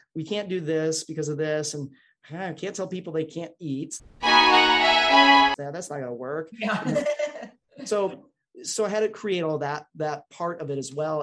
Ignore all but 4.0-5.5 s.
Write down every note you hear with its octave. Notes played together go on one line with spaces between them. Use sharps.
A#3 D#4 F#4 G#5 B5
F#5 A#5
E5 G#5
C#4 G#4 G#5 B5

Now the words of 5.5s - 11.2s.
That that's not going to work. Yeah. so so I had to create all that that part of it as well.